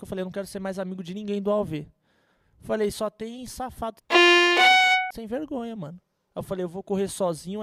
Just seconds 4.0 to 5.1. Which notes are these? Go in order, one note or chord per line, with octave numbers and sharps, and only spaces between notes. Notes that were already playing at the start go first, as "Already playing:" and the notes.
F4
F#5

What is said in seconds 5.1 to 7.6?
sem vergonha, mano. Aí eu falei, eu vou correr sozinho,